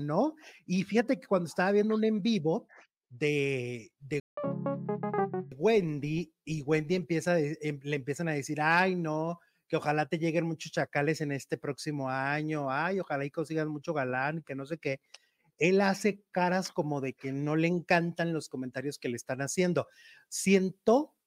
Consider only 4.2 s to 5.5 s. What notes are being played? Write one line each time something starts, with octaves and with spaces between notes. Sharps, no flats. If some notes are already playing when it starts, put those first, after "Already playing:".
D5
C#3 F3 G#3 C#4 C#5
C#4 C#5
G#3 G#4
G#3 G#4
G#4
G3 G4
F#3 F#4